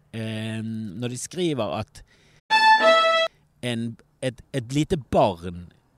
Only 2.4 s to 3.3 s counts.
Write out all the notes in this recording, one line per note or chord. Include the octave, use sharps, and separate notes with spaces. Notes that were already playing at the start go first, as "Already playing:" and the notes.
A5
E5